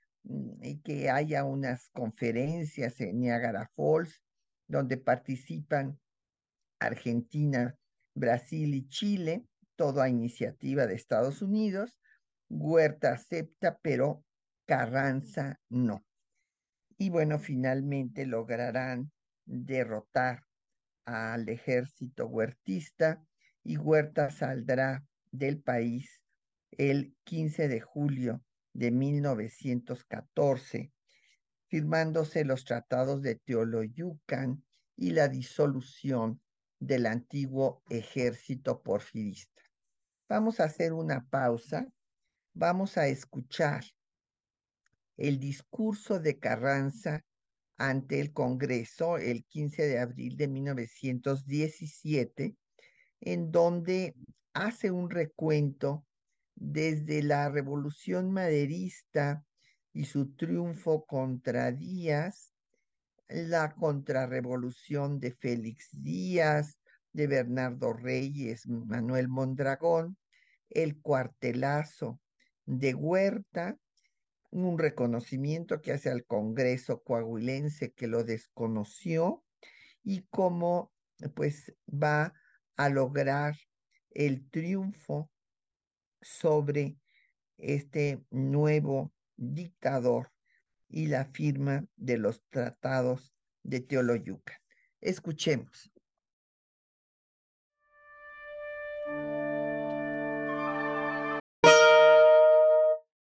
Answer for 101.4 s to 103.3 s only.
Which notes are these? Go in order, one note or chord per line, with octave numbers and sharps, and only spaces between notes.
A#4 D#5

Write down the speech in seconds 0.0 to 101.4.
mm, que haya unas conferencias en Niagara Falls donde participan Argentina, Brasil y Chile, todo a iniciativa de Estados Unidos. Huerta acepta, pero Carranza no. Y bueno, finalmente lograrán derrotar al ejército huertista y Huerta saldrá del país el 15 de julio de 1914, firmándose los tratados de Teoloyucan y la disolución del antiguo ejército porfirista. Vamos a hacer una pausa, vamos a escuchar el discurso de Carranza ante el Congreso el 15 de abril de 1917, en donde hace un recuento desde la Revolución Maderista y su triunfo contra Díaz, la contrarrevolución de Félix Díaz, de Bernardo Reyes, Manuel Mondragón, el cuartelazo de Huerta, un reconocimiento que hace al Congreso coahuilense que lo desconoció y cómo pues va a lograr el triunfo sobre este nuevo dictador y la firma de los tratados de Teoloyuca. Escuchemos.